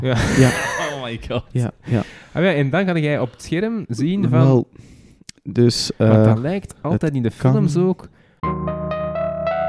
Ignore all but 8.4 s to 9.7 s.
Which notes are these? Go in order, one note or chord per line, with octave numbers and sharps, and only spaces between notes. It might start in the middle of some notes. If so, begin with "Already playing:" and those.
D#2 D#3 F#3 C6
D#5
D#5
E5
E5
F#5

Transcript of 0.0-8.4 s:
Ja. ja. oh my god. Ja, ja. Ah, ja. En dan ga jij op het scherm zien van... Wel, dus... Uh, Want dat lijkt altijd in de films kan, ook